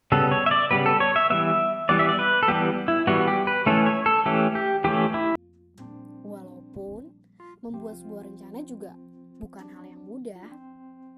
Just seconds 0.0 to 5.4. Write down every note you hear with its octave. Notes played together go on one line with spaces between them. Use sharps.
C#3 G3 B3 A4
C#5
E5
D5
C#3 G3 B3 B4
A4
C#5
E5
E3 G3 B3 E5
E3 G3 B3 D5
E5
D5
B4
A4
E3 G3 B3 G4
E4
E3 G3 B3 F#4
G4
B4
E3 A3 C#4 A4
C#5
A4
E3 A3 C#4 G4
G4
E3 A3 C#4 G4
E4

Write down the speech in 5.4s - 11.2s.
Walaupun membuat sebuah rencana juga bukan hal yang mudah,